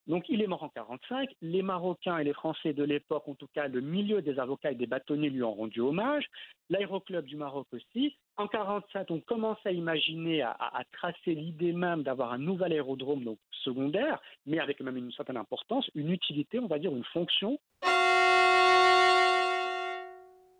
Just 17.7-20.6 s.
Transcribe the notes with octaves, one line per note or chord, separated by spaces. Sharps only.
F#4 F5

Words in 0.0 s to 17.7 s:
Donc il est mort en 45. Les Marocains et les Français de l'époque, en tout cas le milieu des avocats et des bâtonniers, lui ont rendu hommage. L'aéroclub du Maroc aussi. En 47, on commence à imaginer, à, à tracer l'idée même d'avoir un nouvel aérodrome donc secondaire, mais avec même une certaine importance, une utilité, on va dire une fonction.